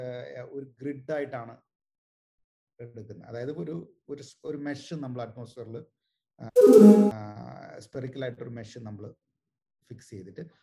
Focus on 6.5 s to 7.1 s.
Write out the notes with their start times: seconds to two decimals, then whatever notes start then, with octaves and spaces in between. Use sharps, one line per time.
6.56 B4
6.62 G#4
6.68 C4
6.73 A4
6.79 G#3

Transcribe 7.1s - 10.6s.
സ്പെറിക്കലായിട്ടൊരു മെഷ് നമ്മൾ ഫിക്സ് ചെയ്തിട്ട്